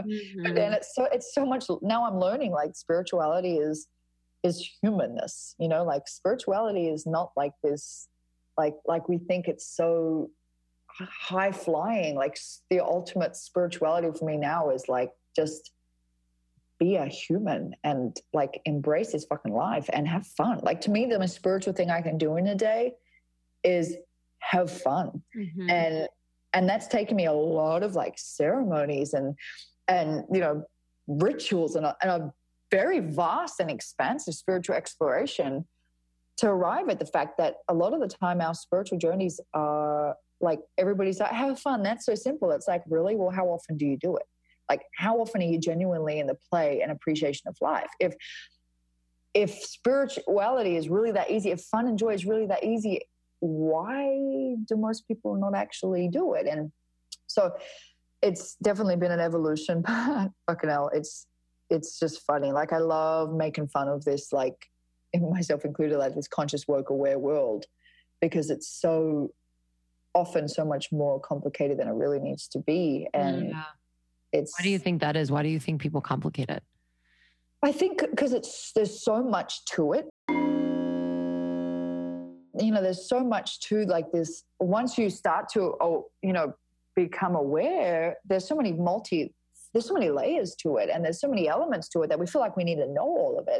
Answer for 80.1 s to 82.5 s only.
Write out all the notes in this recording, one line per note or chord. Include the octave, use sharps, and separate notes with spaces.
F2 D4